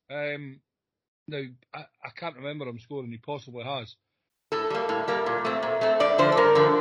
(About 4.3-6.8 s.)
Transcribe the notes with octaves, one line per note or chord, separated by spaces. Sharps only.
A2 A4
G3 A#3
A2
G3 A#3
A#2
A3 C4
A#2
A3 C4
G2 D5
D3 F3 C5
A4
G2 A#4
D3 F3